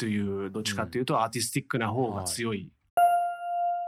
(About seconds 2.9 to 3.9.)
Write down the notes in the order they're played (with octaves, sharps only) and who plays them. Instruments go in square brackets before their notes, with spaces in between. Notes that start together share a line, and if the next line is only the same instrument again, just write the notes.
[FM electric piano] F5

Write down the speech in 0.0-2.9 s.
という、どっちかっていうとアーティスティックな方が強い